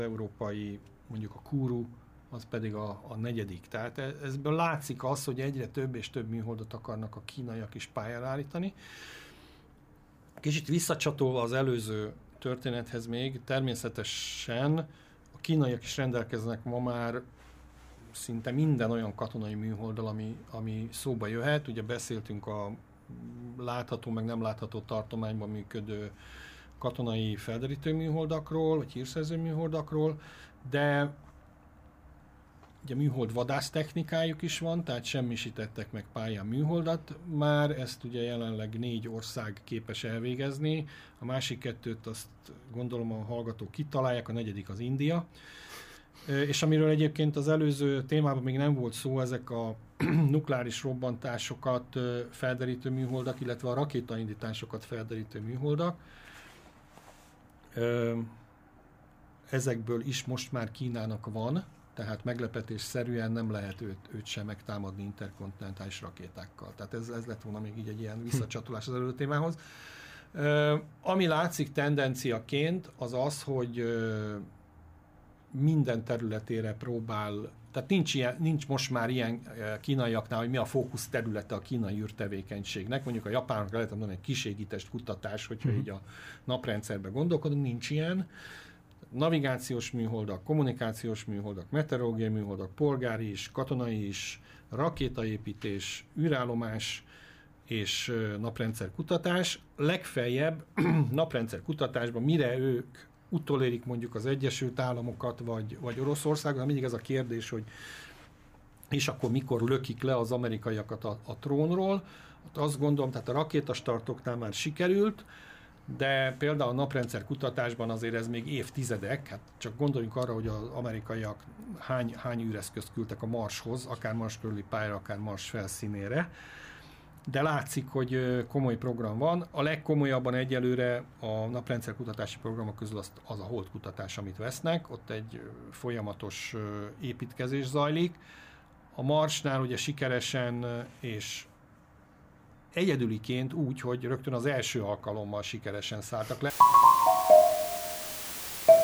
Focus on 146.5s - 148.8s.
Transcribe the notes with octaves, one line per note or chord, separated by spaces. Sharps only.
B5 C#6
C#6
A#5 C6
E5 F#5
D#5 F5
E5